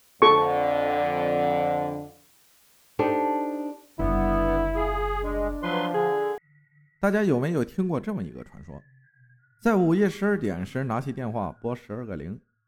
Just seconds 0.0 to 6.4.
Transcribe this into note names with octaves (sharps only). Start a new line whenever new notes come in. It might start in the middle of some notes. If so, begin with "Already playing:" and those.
F2 D3 A4 C#6
D4 D#4 G4 A4 C5
F#1 D3 G3 B3 E4
F4 G#4
G#3 D4
F3 F#3 B4 C6
D3 G#4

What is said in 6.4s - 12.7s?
大家有没有听过这么一个传说？在午夜十二点时拿起电话拨十二个零，